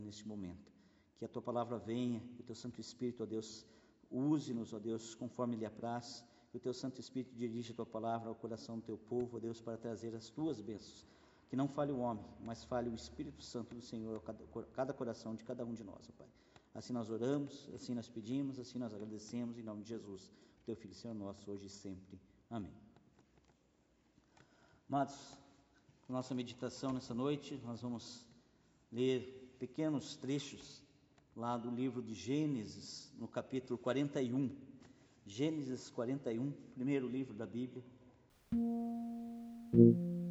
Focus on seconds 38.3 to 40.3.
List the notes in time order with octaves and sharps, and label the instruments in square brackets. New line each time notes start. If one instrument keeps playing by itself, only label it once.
[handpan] A#3
[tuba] A#2 [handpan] F3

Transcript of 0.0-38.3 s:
neste momento. Que a Tua palavra venha, que o Teu Santo Espírito, ó Deus, Use-nos, ó Deus, conforme lhe apraz, que o teu Santo Espírito dirija a tua palavra ao coração do teu povo, ó Deus, para trazer as tuas bênçãos. Que não fale o homem, mas fale o Espírito Santo do Senhor a cada, coração de cada um de nós, ó Pai. Assim nós oramos, assim nós pedimos, assim nós agradecemos, em nome de Jesus, teu Filho, Senhor nosso, hoje e sempre. Amém. Amados, nossa meditação nessa noite, nós vamos ler pequenos trechos lá do livro de Gênesis, no capítulo 41. Gênesis 41, primeiro livro da Bíblia,